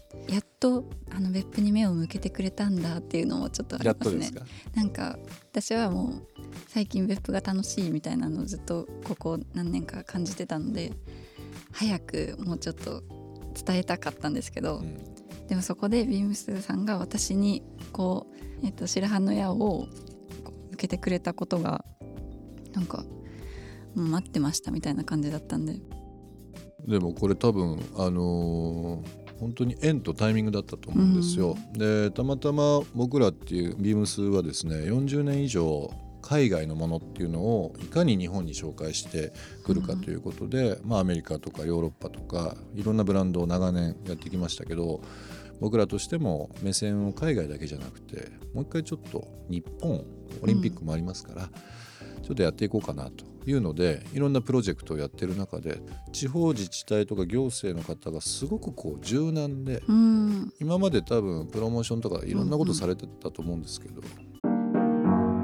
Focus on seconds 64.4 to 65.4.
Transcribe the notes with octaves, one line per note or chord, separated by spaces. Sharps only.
D#3 G3 A#3 D4
D#3 G3 A#3 D4
G#1 F#2 D#3 F#3 A#3